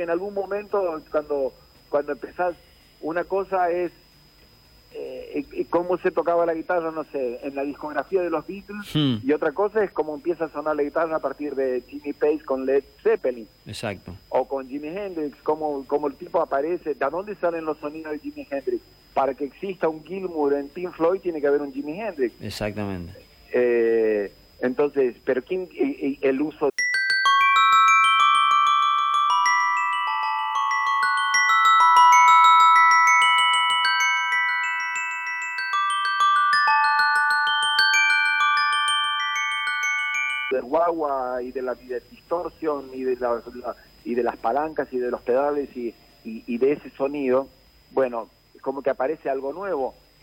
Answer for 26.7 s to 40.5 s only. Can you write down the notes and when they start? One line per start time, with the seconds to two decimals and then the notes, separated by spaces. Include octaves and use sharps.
26.78 B6
26.94 G6
27.10 G6
27.25 C#6
27.41 D7
27.56 E6
27.73 E6
27.88 D7
28.04 G7
28.20 D6
28.35 G7
28.51 D6
28.67 D6
28.82 D6
28.98 D6
29.14 D6
29.30 B5
29.46 B6
29.60 B6
29.77 E7
29.93 F#7
30.07 A5
30.23 A5
30.39 F#7
30.55 C#6
30.71 B6
30.87 C#6
31.03 F#6
31.17 G7
31.34 B6
31.49 E6
31.65 E6
31.80 B5
31.97 B5
32.12 C#7
32.28 E6
32.44 E6
32.60 E6
32.76 B6
32.91 B6
33.07 C#7
33.22 F#7
33.38 F#7
33.54 F#7
33.70 F#7
33.85 G6
34.00 C#7
34.17 C#7
34.32 B6
34.49 F#6
34.64 E7
34.80 B6
34.96 E7
35.11 E7
35.27 B6
35.42 E7
35.58 G6
35.73 D6
35.90 G7
36.05 G6
36.20 D6
36.36 F#6
36.53 A6
36.67 A5
36.84 F#6
36.99 F#6
37.16 F#6
37.30 F#6
37.47 G7
37.63 G7
37.79 G6
37.94 D7
38.10 F#6
38.25 F#6
38.40 D6
38.57 A6
38.73 G7
38.88 G7
39.04 G7
39.20 B6
39.36 C#7
39.52 G7
39.67 F#6
39.83 C#7
39.99 F#7
40.14 D7
40.30 F#7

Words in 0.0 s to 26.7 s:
en algún momento cuando, cuando empezás, una cosa es eh, cómo se tocaba la guitarra, no sé, en la discografía de los Beatles, hmm. y otra cosa es cómo empieza a sonar la guitarra a partir de Jimmy Page con Led Zeppelin. Exacto. O con Jimi Hendrix, cómo, cómo el tipo aparece, ¿de dónde salen los sonidos de Jimi Hendrix? Para que exista un Gilmour en Pink Floyd tiene que haber un Jimi Hendrix. Exactamente. Eh, entonces, pero ¿quién, el uso